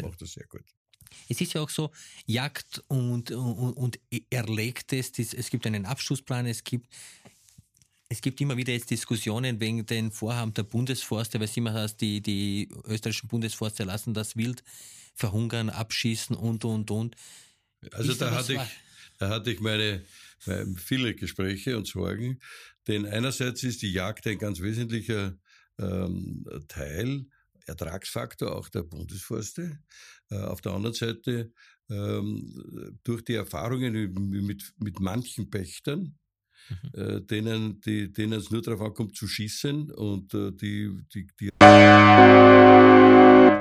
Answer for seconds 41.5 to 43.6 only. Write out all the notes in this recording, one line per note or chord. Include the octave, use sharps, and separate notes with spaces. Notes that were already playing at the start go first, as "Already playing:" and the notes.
G#2 D5 F#5
C4 F#4